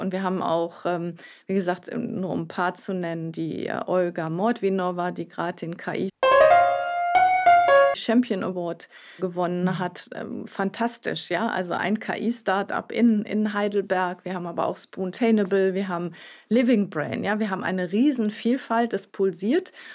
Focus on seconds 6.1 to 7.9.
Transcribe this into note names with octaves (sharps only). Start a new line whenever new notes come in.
C5
C#5
D#5
F5
F#5
F5
C#5